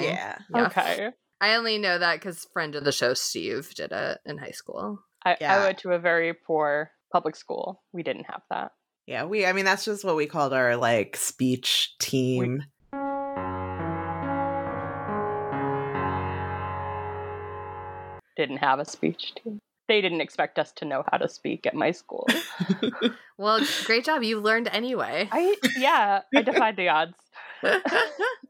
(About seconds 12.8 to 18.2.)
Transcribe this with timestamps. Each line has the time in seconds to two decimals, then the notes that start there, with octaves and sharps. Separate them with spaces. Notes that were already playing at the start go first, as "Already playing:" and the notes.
12.93 C#4
13.36 F#2
13.79 E3
14.22 C#4
14.66 G#1
15.08 G#3
15.52 C#3
15.95 F#2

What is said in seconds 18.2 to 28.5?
We didn't have a speech team they didn't expect us to know how to speak at my school. well, great job. You learned anyway. I yeah, I defied the odds.